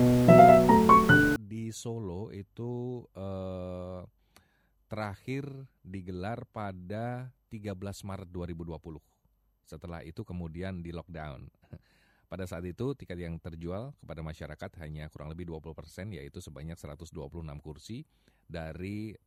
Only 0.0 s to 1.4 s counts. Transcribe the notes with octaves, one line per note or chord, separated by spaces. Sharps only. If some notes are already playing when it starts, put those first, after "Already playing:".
Already playing: B2
F#3 E5
F5
E5
A3 A#5
C#6
D3 F#6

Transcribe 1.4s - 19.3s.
di Solo itu eh, terakhir digelar pada 13 Maret 2020. Setelah itu kemudian di lockdown. Pada saat itu, tiket yang terjual kepada masyarakat hanya kurang lebih 20 persen, yaitu sebanyak 126 kursi dari